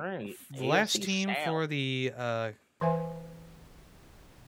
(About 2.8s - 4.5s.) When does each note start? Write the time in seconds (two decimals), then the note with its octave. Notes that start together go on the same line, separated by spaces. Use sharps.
2.81 E3 B4 C5 E5 G#5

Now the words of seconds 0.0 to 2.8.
right. Last team for the. Uh,